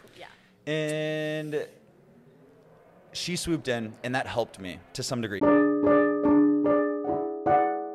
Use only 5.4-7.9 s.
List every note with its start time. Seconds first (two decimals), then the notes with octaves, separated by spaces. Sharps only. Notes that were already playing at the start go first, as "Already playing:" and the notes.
5.41 D4 G#4 D5
5.83 D4 G#4 D5
6.24 D4 G#4 D5
6.64 D4 G#4 D5
7.04 E4 G#4 D5 F#5
7.46 E4 G#4 D5 F#5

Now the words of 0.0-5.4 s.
Yeah. And she swooped in, and that helped me to some degree.